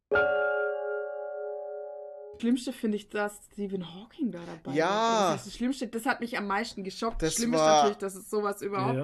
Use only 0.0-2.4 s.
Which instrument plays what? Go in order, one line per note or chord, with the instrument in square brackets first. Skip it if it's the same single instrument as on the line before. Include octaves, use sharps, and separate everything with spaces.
[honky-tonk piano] G#4 F6 [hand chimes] C#5 D5 F#5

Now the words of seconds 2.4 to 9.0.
Schlimmste finde ich, dass Stephen Hawking da dabei Ja. war. Das ist das Schlimmste, das hat mich am meisten geschockt. Das Das Schlimme ist war- natürlich, dass es sowas überhaupt Ja.